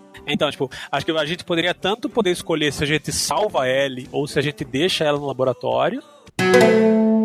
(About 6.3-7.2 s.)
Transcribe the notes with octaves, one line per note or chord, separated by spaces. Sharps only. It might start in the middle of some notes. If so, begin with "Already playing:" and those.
F#3
B3
A3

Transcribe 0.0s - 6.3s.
Então, tipo, acho que a gente poderia tanto poder escolher se a gente salva Ellie ou se a gente deixa ela no laboratório.